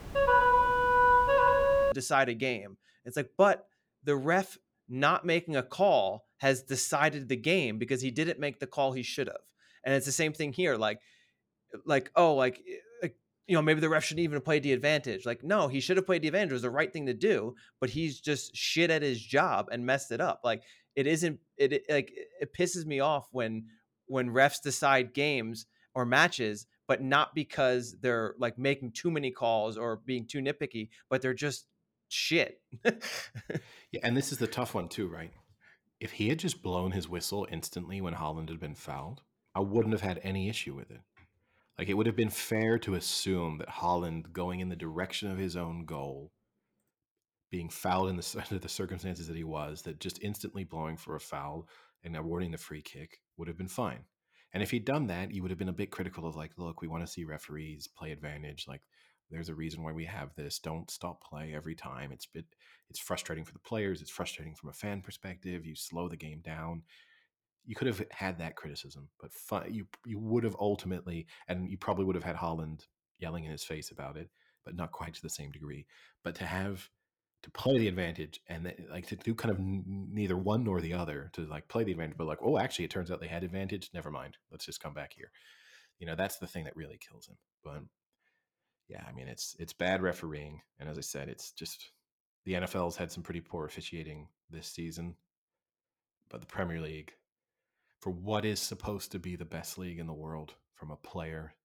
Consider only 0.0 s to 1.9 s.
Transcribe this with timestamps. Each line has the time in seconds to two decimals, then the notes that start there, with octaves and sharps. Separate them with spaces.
0.15 C#5
0.27 B4
0.40 B4
0.52 B4
1.28 C#5
1.38 B4
1.48 C#5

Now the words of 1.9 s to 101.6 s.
decide a game. It's like, but the ref not making a call has decided the game because he didn't make the call he should have. And it's the same thing here. Like, like, oh, like, eh, like you know, maybe the ref shouldn't even played the advantage. Like, no, he should have played the advantage. It was the right thing to do, but he's just shit at his job and messed it up. Like, it isn't. It, it like it pisses me off when when refs decide games or matches, but not because they're like making too many calls or being too nitpicky, but they're just shit. yeah, and this is the tough one too, right? If he had just blown his whistle instantly when Haaland had been fouled, I wouldn't have had any issue with it. Like it would have been fair to assume that Haaland going in the direction of his own goal, being fouled in the under the circumstances that he was, that just instantly blowing for a foul and awarding the free kick would have been fine. And if he'd done that, he would have been a bit critical of like, look, we want to see referees play advantage. Like there's a reason why we have this. Don't stop play every time. It's bit it's frustrating for the players. It's frustrating from a fan perspective. You slow the game down. You could have had that criticism, but fun, you you would have ultimately, and you probably would have had Haaland yelling in his face about it, but not quite to the same degree. But to have to play the advantage and then, like to do kind of neither one nor the other to like play the advantage, but like oh actually it turns out they had advantage. Never mind. Let's just come back here. You know that's the thing that really kills him. But yeah, I mean it's it's bad refereeing, and as I said, it's just the NFL's had some pretty poor officiating this season, but the Premier League, for what is supposed to be the best league in the world from a player